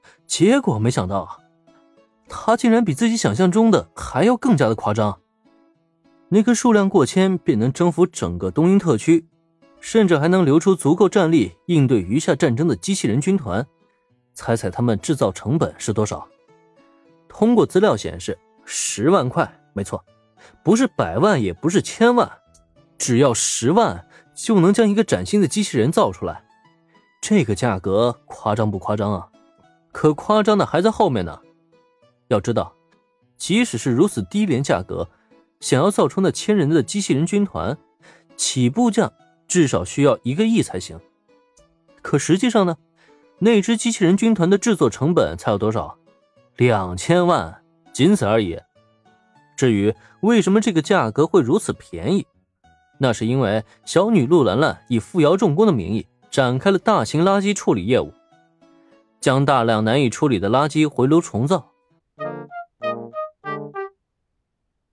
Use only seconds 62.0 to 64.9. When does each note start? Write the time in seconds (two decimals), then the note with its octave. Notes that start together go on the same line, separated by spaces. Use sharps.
62.19 D3 F3 A#3 D#5
62.51 F5
62.82 A#2 G#3 D#5
63.14 D#5
63.45 D3 G#3 G4
63.75 G4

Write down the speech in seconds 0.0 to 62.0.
结果没想到，他竟然比自己想象中的还要更加的夸张。那个数量过千便能征服整个东英特区，甚至还能留出足够战力应对余下战争的机器人军团，猜猜他们制造成本是多少？通过资料显示，十万块，没错。不是百万，也不是千万，只要十万就能将一个崭新的机器人造出来。这个价格夸张不夸张啊？可夸张的还在后面呢。要知道，即使是如此低廉价格，想要造出那千人的机器人军团，起步价至少需要一个亿才行。可实际上呢，那支机器人军团的制作成本才有多少？两千万，仅此而已。至于为什么这个价格会如此便宜，那是因为小女陆兰兰以富瑶重工的名义展开了大型垃圾处理业务，将大量难以处理的垃圾回炉重造，